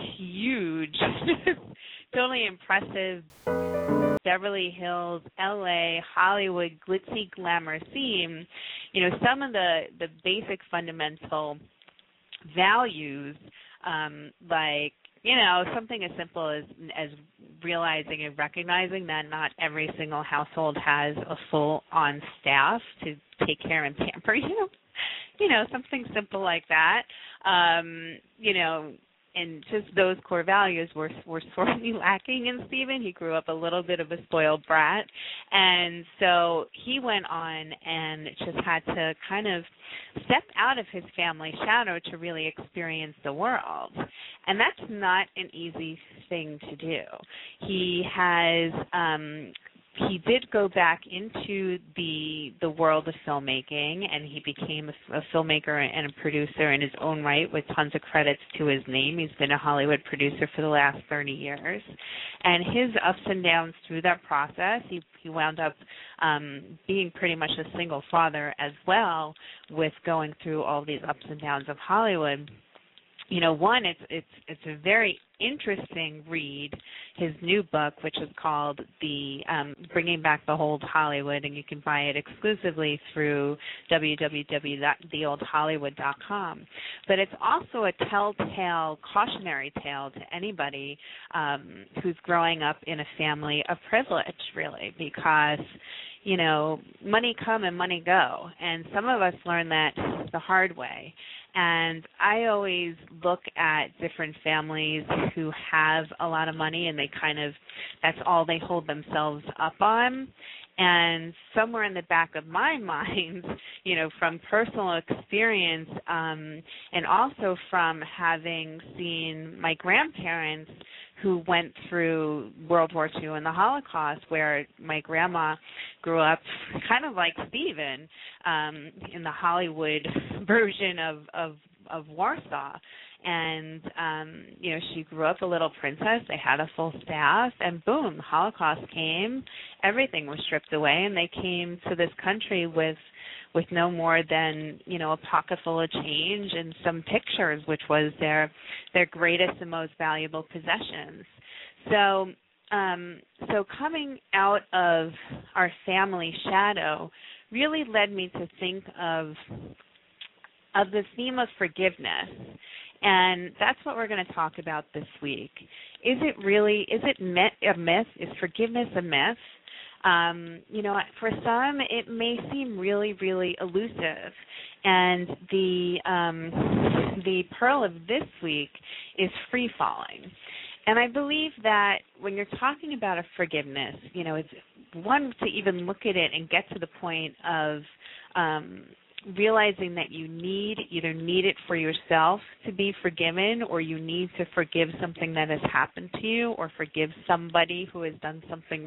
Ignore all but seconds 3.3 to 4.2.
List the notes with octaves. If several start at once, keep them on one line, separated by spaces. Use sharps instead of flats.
F2 B4
D5
D3 G#3 B3
D5